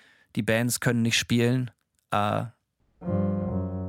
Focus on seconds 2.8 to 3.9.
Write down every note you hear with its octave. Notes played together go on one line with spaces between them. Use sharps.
G2 F3
F#2